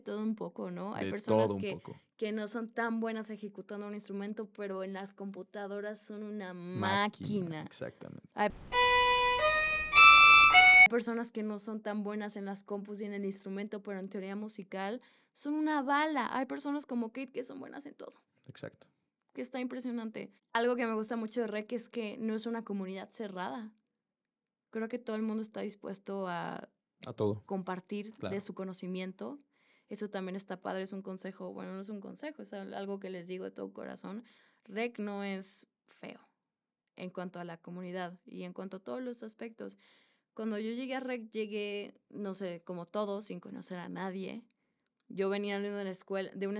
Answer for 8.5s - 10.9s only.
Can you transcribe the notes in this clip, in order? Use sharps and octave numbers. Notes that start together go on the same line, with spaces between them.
B4
D#5
D6 E6
F#5 C#7